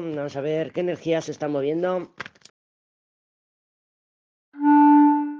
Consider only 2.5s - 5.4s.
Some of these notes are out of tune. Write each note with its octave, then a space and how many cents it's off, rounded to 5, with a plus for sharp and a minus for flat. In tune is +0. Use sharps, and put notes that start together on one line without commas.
D4 +0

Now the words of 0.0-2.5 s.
Vamos a ver qué energía se está moviendo.